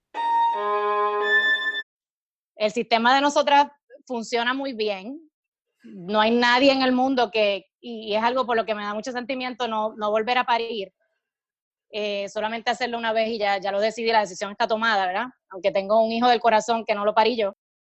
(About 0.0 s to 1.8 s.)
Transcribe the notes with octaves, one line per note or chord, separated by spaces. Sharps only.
A#5
G#3
A6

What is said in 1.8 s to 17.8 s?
el sistema de nosotras funciona muy bien. No hay nadie en el mundo que, y es algo por lo que me da mucho sentimiento no, no volver a parir, eh, solamente hacerlo una vez y ya, ya lo decidí, la decisión está tomada, ¿verdad? Aunque tengo un hijo del corazón que no lo parí yo,